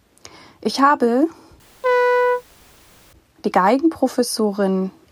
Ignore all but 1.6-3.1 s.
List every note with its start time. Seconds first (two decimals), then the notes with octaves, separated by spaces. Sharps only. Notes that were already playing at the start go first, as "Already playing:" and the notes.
1.85 B4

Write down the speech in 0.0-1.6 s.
Ich habe